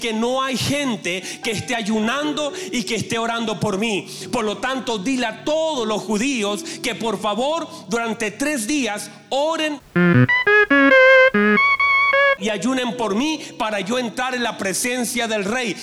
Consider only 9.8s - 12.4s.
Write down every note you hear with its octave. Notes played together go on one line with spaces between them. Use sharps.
F3
B2
B5
G#4
C#4
C5
G#3
C#6
C#6
C#5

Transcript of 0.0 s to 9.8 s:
que no hay gente que esté ayunando y que esté orando por mí. Por lo tanto, dile a todos los judíos que por favor durante tres días oren